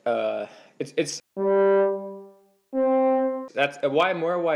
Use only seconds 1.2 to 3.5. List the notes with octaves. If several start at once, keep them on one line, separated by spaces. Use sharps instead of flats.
G3
C4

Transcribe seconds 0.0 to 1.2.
uh, it's it's